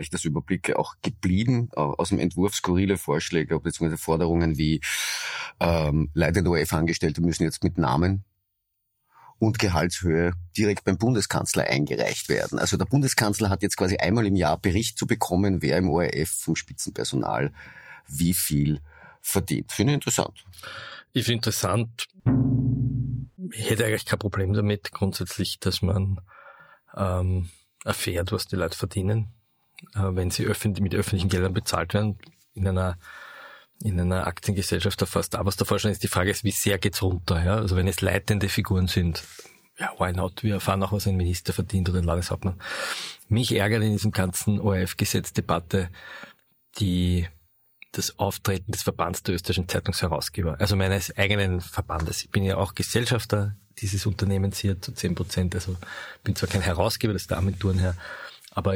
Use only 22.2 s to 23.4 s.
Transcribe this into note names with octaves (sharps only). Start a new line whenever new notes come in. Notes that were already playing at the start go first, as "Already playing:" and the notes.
B1 A#2 C#3 C4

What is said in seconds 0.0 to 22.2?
ich das überblicke, auch geblieben. Aus dem Entwurf skurrile Vorschläge bzw. Forderungen wie ähm, leitende ORF-Angestellte müssen jetzt mit Namen und Gehaltshöhe direkt beim Bundeskanzler eingereicht werden. Also der Bundeskanzler hat jetzt quasi einmal im Jahr Bericht zu bekommen, wer im ORF vom Spitzenpersonal wie viel verdient. Finde ich interessant. Ich finde interessant,